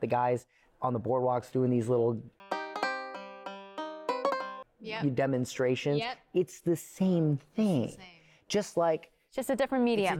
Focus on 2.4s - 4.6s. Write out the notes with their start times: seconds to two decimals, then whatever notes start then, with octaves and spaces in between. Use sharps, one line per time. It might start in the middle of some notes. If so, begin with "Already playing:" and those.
Already playing: G3
2.51 D#4 G4
2.76 G#4
2.83 C4 G4
3.14 G3
3.46 G3
3.78 D#4
4.09 C4 B4
4.25 C#5
4.32 C5
4.40 G3